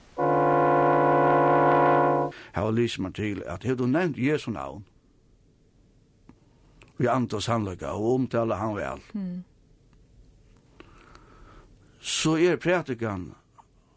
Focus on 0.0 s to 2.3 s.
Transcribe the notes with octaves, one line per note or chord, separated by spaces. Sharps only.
D3 C#4 F4 B4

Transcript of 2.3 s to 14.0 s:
Här har lyssnat man till att hur du nämnt Jesu namn. Vi antar han och omtala han väl. Mm. Så är pratikan